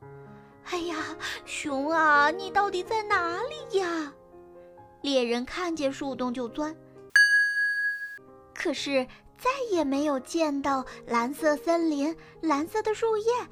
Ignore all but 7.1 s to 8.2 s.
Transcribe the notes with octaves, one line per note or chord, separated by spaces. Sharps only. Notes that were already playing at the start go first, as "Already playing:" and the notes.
G#6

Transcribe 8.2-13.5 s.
可是再也没有见到蓝色森林、蓝色的树叶，